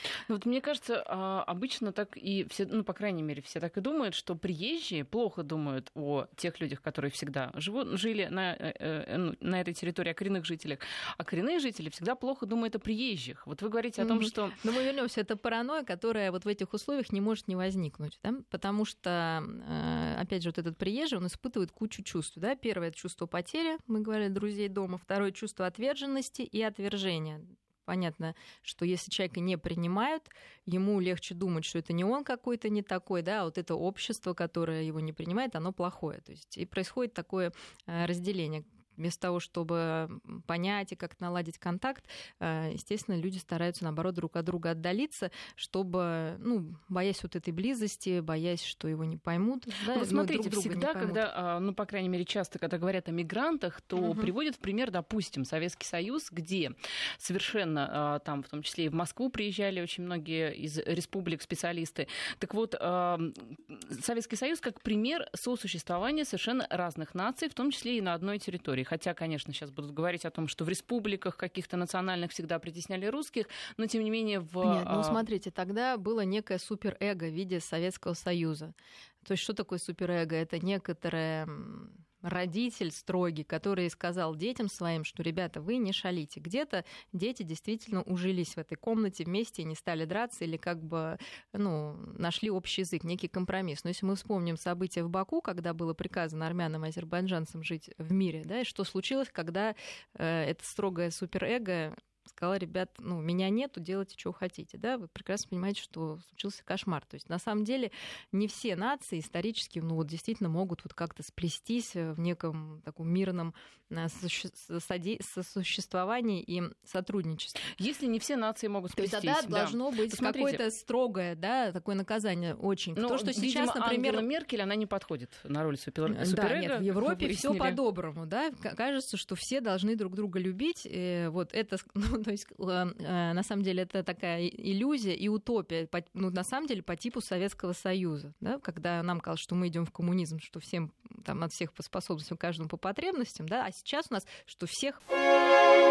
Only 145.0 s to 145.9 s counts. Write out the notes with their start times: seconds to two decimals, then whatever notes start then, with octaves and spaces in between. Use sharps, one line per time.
145.11 C#4 F4 G#4 C#5
145.47 C#5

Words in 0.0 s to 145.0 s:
Ну, вот мне кажется, а, обычно так и все, ну, по крайней мере, все так и думают, что приезжие плохо думают о тех людях, которые всегда живут, жили на, э, э, ну, на этой территории, о коренных жителях. А коренные жители всегда плохо думают о приезжих. Вот вы говорите о том, что... Но мы вернемся, это паранойя, которая вот в этих условиях не может не возникнуть, да? потому что, э, опять же, вот этот приезжий, он испытывает кучу чувств. Да? Первое— это чувство потери, мы говорили, друзей дома. Второе— чувство чувство отверженности и отвержения. Понятно, что если человека не принимают, ему легче думать, что это не он какой-то не такой, да, а вот это общество, которое его не принимает, оно плохое. То есть и происходит такое э, разделение вместо того, чтобы понять и как-то наладить контакт, э, естественно, люди стараются, наоборот, друг от друга отдалиться, чтобы, ну, боясь вот этой близости, боясь, что его не поймут. Да, ну, смотрите, друг всегда, когда, а, ну, по крайней мере, часто, когда говорят о мигрантах, то угу. приводят в пример, допустим, Советский Союз, где совершенно а, там, в том числе и в Москву приезжали очень многие из республик специалисты. Так вот, а, Советский Союз как пример сосуществования совершенно разных наций, в том числе и на одной территории истории. Хотя, конечно, сейчас будут говорить о том, что в республиках каких-то национальных всегда притесняли русских, но тем не менее в... Нет, ну а, смотрите, тогда было некое суперэго в виде Советского Союза. То есть что такое суперэго? Это некоторое родитель строгий, который сказал детям своим, что, ребята, вы не шалите. Где-то дети действительно ужились в этой комнате вместе и не стали драться или как бы ну, нашли общий язык, некий компромисс. Но если мы вспомним события в Баку, когда было приказано армянам и азербайджанцам жить в мире, да, и что случилось, когда э, это строгое суперэго сказала, ребят, ну, меня нету, делайте, что хотите. Да? Вы прекрасно понимаете, что случился кошмар. То есть, на самом деле, не все нации исторически, ну, вот действительно могут вот как-то сплестись в неком таком мирном э, сосуществовании и сотрудничестве. Если не все нации могут сплестись. То есть, тогда да. должно быть какое-то строгое, да, такое наказание очень. Ну, То, что сейчас, видимо, например... Ангела Меркель, она не подходит на роль супер... Да, нет, в Европе все по-доброму, да. Кажется, что все должны друг друга любить. И вот это, ну, То есть, э, э, на самом деле, это такая иллюзия и утопия, ну, на самом деле, по типу Советского Союза, да, когда нам казалось, что мы идем в коммунизм, что всем там, от всех по способностям, каждому по потребностям, да, а сейчас у нас, что всех